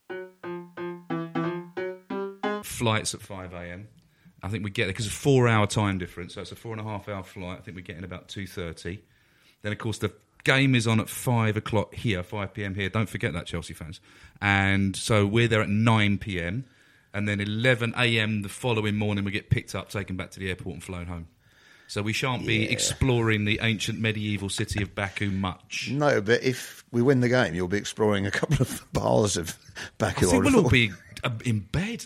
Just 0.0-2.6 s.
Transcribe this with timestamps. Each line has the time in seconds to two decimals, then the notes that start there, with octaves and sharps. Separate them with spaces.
0.10 F#3
0.43 F3
0.77 F3
1.10 E3
1.35 E3
1.44 F3
1.77 F#3
2.10 G3
2.43 G#3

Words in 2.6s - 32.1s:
flight's at 5 a.m. I think we get there because a four-hour time difference, so it's a four and a half hour flight. I think we get in about 2:30. Then, of course, the game is on at five o'clock here, 5 p.m. here. Don't forget that, Chelsea fans. And so we're there at 9 p.m. And then 11 a.m. the following morning, we get picked up, taken back to the airport, and flown home. So we shan't be exploring the ancient medieval city of Baku much. No, but if we win the game, you'll be exploring a couple of bars of Baku. I think we'll all be uh, in bed.